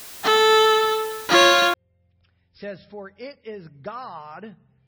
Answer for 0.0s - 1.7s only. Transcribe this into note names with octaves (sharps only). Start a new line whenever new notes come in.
A4
F4 C#5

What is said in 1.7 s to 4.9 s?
says for it is God